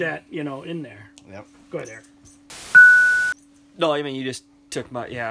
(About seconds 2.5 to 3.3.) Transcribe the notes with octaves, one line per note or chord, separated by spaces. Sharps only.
F#6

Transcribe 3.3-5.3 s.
No, I mean you just took my yeah.